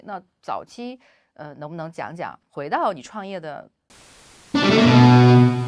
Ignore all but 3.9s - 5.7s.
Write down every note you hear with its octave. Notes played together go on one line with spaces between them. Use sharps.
D4
G3
A3
A#3
B2